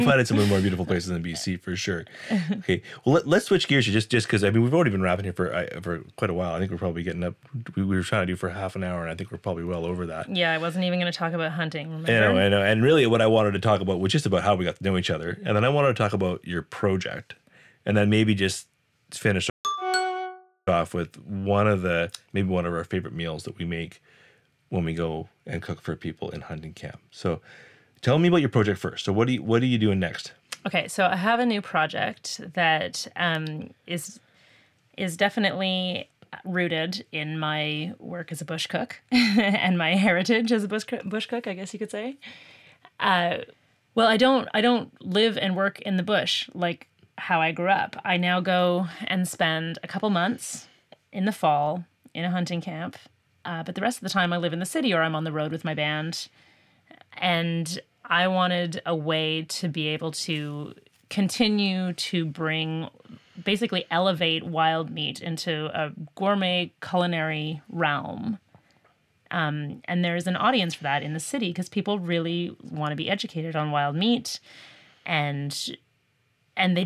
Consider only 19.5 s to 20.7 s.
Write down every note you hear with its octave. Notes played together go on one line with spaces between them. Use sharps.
D6
F#4
F#6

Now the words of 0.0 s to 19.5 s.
hunted some of the more beautiful places in BC for sure. Okay. Well, let, let's switch gears here just just because I mean we've already been wrapping here for uh, for quite a while. I think we're probably getting up. We, we were trying to do for half an hour, and I think we're probably well over that. yeah, I wasn't even going to talk about hunting. Remember? I know, I know. And really, what I wanted to talk about was just about how we got to know each other, and then I wanted to talk about your project, and then maybe just finish